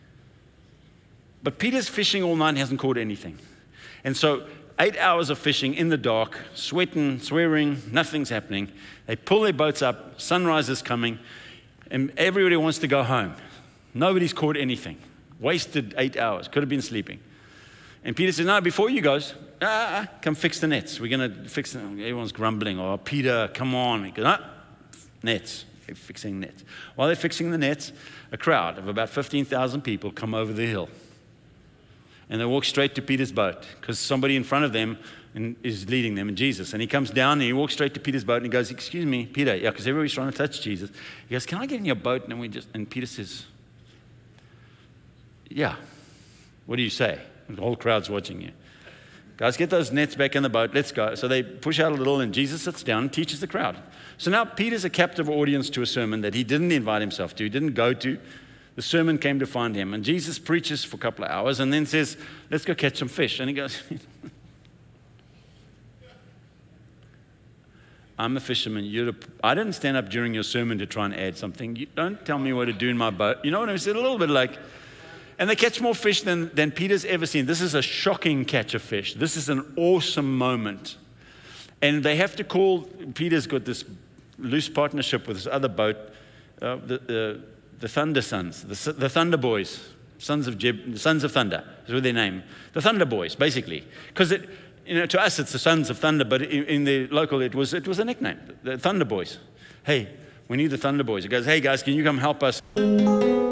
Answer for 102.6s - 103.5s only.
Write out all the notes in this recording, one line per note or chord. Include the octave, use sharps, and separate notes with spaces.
G#3 C4
C4
G#4
B3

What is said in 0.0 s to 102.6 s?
But Peter's fishing all night and hasn't caught anything. And so, eight hours of fishing in the dark, sweating, swearing, nothing's happening. They pull their boats up, sunrise is coming, and everybody wants to go home. Nobody's caught anything. Wasted eight hours, could have been sleeping. And Peter says, No, before you goes, ah, ah, come fix the nets. We're going to fix them. Everyone's grumbling. Oh, Peter, come on. He goes, nets. They're fixing nets. While they're fixing the nets, a crowd of about 15,000 people come over the hill. And they walk straight to Peter's boat because somebody in front of them is leading them, and Jesus. And he comes down and he walks straight to Peter's boat and he goes, Excuse me, Peter. Yeah, because everybody's trying to touch Jesus. He goes, Can I get in your boat? And we just and Peter says, Yeah. What do you say? And the whole crowd's watching you. Guys, get those nets back in the boat. Let's go. So they push out a little, and Jesus sits down and teaches the crowd. So now Peter's a captive audience to a sermon that he didn't invite himself to, he didn't go to. The sermon came to find him. And Jesus preaches for a couple of hours and then says, Let's go catch some fish. And he goes, I'm a fisherman. You're a, I didn't stand up during your sermon to try and add something. You don't tell me what to do in my boat. You know what I mean? It's a little bit like, and they catch more fish than, than Peter's ever seen. This is a shocking catch of fish. This is an awesome moment. And they have to call, Peter's got this loose partnership with this other boat, uh, the, the, the, Thunder Sons, the, the Thunder Boys, Sons of, Jeb, Sons of Thunder is what their name. The Thunder Boys, basically. Because you know, to us it's the Sons of Thunder, but in, in the local it was, it was a nickname, the Thunder Boys. Hey, we need the Thunder Boys. It goes, hey guys, can you come help us?